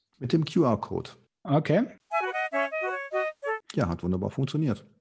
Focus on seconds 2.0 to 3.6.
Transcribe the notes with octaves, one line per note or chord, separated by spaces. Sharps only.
E5 G#5
F#4 B4
D#5 F#5
C#4 C#5 E5
D#5
F#4 B4
C#5
F#4 D#5
C#5
A4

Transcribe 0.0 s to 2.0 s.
Mit dem QR-Code. Okay.